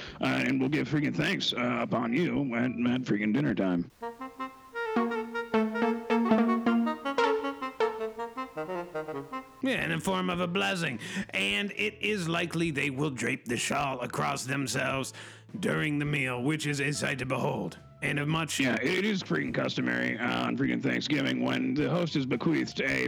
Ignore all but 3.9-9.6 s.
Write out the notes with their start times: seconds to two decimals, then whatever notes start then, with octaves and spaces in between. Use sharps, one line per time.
4.02 A#3
4.20 C4
4.39 C4
4.75 A#4
4.86 A4
4.96 A#3 F#4
5.11 A#4
5.15 A4
5.34 A#4
5.53 A3 A4
5.74 A#4
5.82 A#3 A4
6.10 A#3 A4
6.25 F#4
6.29 A3 A4
6.38 A#3
6.48 F#4
6.66 A#3 F4
6.86 D#4
7.05 C#4
7.17 C4 A#4
7.24 C#4 A4
7.43 C#4
7.62 C4
7.80 A#3 A4
7.99 A3
8.18 A#3
8.37 C4
8.57 D#3
8.68 F#3
8.75 F3
8.94 D#3
9.07 D#3
9.13 C#3
9.32 C4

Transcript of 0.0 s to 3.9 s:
uh, and will give freaking thanks upon you at, at freaking dinner time.